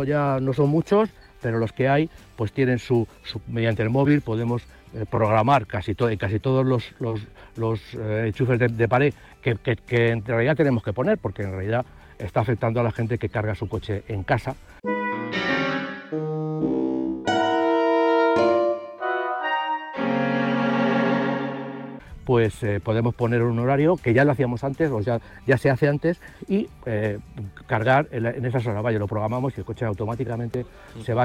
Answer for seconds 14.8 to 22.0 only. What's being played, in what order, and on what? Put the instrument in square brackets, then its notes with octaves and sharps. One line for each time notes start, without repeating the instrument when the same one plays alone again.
[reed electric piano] G#3 D#4 [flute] B4
[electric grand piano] A#2
[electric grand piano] C2 F2 F#3 [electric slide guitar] G3 [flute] A#6
[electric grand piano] D3 D#3 F3 [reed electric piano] C4 G6 A6 [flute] C#4
[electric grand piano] E6 F#6 G#6
[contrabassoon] D#3
C2
[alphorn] E4 [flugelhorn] A#4 [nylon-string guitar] F#5
[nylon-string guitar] F4 D5
[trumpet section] F4 F#4 B4 D#5 E5 F#5
D#4 C#5 G5 A#5
[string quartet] C#3 F#3 A#3 C4 C#4